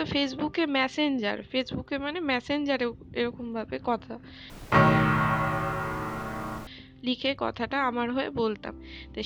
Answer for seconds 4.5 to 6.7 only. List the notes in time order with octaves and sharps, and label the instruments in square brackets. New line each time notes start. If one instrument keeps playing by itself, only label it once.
[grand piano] B1 A2 D#3